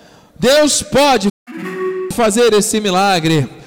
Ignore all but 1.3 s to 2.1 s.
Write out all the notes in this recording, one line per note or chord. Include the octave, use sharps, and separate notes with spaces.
B3
E4
F#3
F#4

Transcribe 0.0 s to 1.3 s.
Deus pode